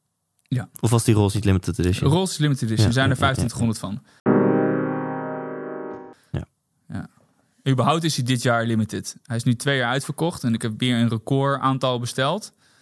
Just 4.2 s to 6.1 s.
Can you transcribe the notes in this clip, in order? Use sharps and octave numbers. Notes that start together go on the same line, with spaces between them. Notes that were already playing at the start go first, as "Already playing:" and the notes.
B2 D#3 G3 G#3 C4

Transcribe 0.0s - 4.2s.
Ja. Of was die roze niet limited edition? Rolls Limited Edition. Ja, Er zijn ja, er ja, ja, 2500 van.